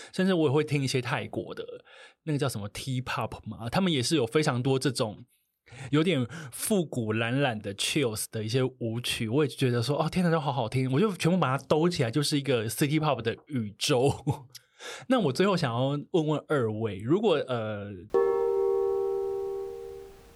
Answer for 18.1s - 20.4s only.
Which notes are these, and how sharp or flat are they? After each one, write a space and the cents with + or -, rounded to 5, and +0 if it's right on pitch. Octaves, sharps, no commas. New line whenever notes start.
G4 +0 A#4 +0